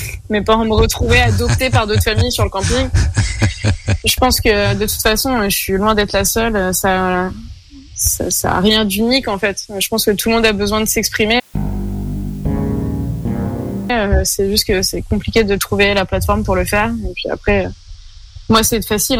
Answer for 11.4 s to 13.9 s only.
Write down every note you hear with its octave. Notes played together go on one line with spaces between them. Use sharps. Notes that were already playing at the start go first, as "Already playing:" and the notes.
G1
A#1 D#2 G#2 C#3
C2 G2 A#2